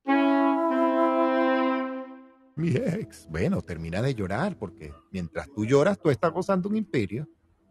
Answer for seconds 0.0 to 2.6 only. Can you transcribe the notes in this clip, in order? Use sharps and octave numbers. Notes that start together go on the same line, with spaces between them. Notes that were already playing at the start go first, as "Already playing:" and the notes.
C#4 E4
C4